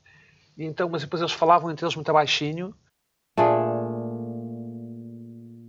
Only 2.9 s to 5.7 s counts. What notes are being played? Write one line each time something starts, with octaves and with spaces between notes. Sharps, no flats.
A#2 A3 D4 G#4